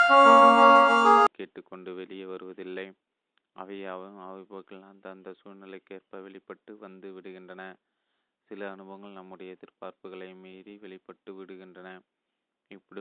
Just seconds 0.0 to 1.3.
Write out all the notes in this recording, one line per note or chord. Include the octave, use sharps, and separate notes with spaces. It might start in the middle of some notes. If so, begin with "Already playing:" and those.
Already playing: F5
C#4
A#3
A#3
C#4
A#3
A#3
G#4